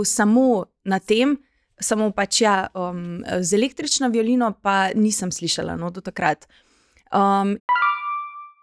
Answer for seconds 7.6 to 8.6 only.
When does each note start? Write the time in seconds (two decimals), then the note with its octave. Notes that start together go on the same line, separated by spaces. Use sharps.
7.69 B5
7.76 F6
7.82 D6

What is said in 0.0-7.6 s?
samo na tem, samo pač ja, um, z električno violino, pa nisem slišala no, do takrat. Um,